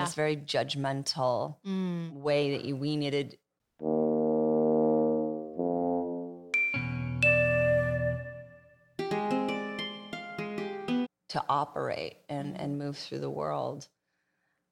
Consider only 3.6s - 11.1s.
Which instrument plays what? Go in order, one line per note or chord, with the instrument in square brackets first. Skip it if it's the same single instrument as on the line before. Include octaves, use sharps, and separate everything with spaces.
[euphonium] D#2
F2
[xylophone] D7
[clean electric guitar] E2 B2 C#4
[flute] D5 [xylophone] E7
[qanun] G4
G#3
C4
D5
C6
F5
G#3
G4
B3